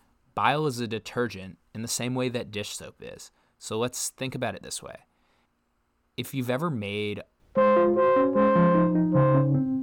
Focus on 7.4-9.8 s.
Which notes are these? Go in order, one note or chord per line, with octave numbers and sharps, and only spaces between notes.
G#3 C5
F4
F#4 C5
C#4
G#3 C5
F3
D#4
D#4
C#3 C5
C#4
C4